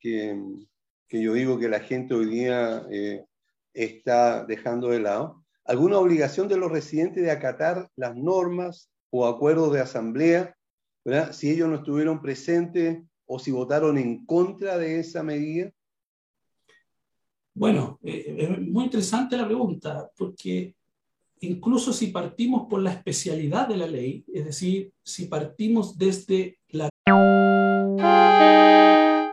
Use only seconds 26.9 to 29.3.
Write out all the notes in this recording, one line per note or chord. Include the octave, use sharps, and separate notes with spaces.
G3 F5
F4 G#4 G5
D#4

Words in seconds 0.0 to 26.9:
que, que yo digo que la gente hoy día eh, está dejando de lado, alguna obligación de los residentes de acatar las normas o acuerdos de asamblea si ellos no estuvieron presentes o si votaron en contra de esa medida? Bueno, eh, es muy interesante la pregunta, porque incluso si partimos por la especialidad de la ley, es decir, si partimos desde la